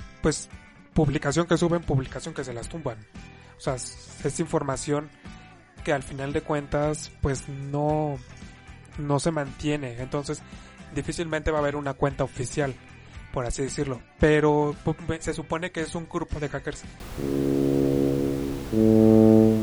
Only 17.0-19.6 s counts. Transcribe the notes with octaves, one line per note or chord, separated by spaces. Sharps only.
C#2
A2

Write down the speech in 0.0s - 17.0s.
pues, publicación que suben, publicación que se las tumban. O sea, es información que al final de cuentas, pues no, no se mantiene. Entonces, difícilmente va a haber una cuenta oficial, por así decirlo. Pero se supone que es un grupo de hackers